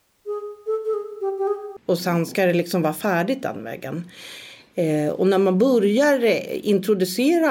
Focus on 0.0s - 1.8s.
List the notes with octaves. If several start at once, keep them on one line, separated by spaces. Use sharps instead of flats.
G#4
A4
A4
G#4
G4
G4
G#4